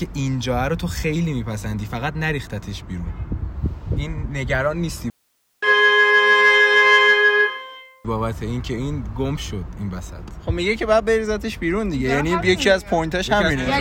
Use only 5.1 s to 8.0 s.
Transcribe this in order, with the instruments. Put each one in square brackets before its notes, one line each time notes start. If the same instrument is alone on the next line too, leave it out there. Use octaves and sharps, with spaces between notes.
[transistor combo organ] G#4 [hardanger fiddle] C5 C6